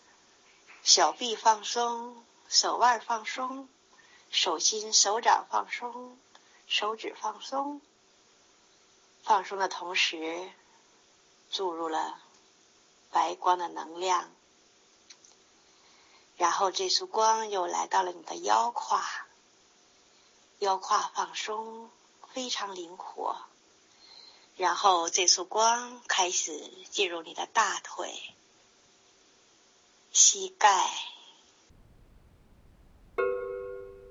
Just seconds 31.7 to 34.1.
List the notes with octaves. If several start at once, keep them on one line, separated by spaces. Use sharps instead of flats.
G4 A#4 B4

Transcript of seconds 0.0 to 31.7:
小臂，放松手腕，放松手心、手掌，放松手指，放松。放松的同时，注入了白光的能量。然后这束光又来到了你的腰胯，腰胯放松。非常灵活，然后这束光开始进入你的大腿、膝盖、